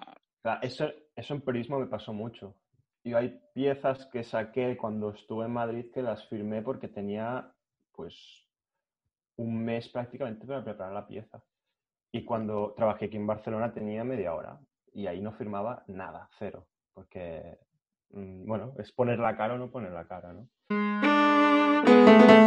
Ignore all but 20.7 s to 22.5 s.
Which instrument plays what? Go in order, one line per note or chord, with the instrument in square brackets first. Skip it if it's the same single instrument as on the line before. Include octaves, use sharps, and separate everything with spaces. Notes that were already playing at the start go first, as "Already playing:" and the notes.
Already playing: [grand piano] G#3
[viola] D4
[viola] G#3 [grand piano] B3
[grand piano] A3
B3
A3